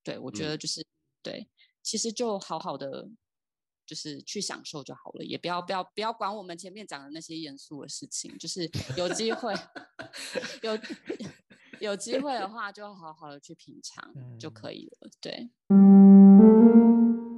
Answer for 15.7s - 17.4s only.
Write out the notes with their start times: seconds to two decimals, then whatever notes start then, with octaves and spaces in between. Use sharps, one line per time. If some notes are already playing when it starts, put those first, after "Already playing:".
Already playing: G3
16.39 A3
16.60 A#3